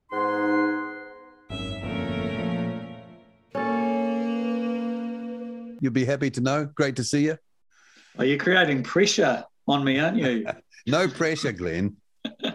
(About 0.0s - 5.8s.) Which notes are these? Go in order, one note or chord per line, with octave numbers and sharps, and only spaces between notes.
G#2 B3 D#4 G#4 F#5 C6
G#1 F#2 E5
G1 F2 A#2 A3 C#4 A#4
A#2 F3
A#3 C#4 A4
B4